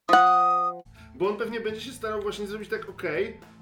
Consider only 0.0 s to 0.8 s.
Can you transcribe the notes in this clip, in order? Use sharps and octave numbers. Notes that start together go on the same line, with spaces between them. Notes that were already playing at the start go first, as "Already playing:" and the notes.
F3 F#5 D#6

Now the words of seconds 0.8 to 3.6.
bo on pewnie będzie się starał właśnie zrobić tak, okej,